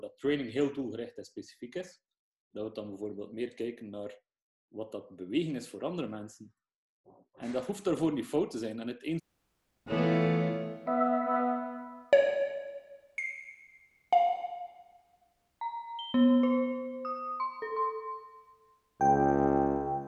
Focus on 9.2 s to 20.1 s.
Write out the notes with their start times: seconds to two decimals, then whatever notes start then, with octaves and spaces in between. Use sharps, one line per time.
9.88 E3 A3 B3 F4 A4 C#5
10.87 B3 E5
11.26 B3
12.13 C#5
13.18 C7
14.13 F5
15.61 A#5
15.99 G7
16.14 B3
16.43 C5
17.05 D#6
17.40 C6
17.62 A4
17.76 C6
19.01 C#2 G5